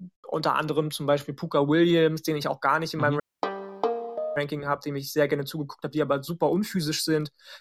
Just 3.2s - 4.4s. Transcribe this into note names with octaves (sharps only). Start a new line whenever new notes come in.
G3
A#3
D#5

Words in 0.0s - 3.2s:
unter anderem zum Beispiel Puka Williams, den ich auch gar nicht in meinem mhm.